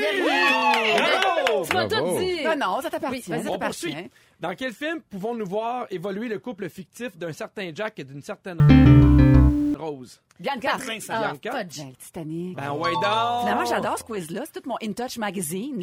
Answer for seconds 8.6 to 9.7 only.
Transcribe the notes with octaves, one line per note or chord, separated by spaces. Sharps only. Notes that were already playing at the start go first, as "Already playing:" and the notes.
Already playing: D3
D2 C4
C3 D4
C2
C3
C2